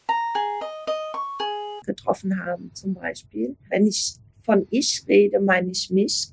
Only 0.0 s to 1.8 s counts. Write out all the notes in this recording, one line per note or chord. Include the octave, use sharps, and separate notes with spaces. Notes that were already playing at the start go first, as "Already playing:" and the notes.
A#5
G#4
D#5
D#5
C#6
G#4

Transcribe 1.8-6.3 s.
getroffen haben, zum Beispiel, wenn ich von ich rede, meine ich mich,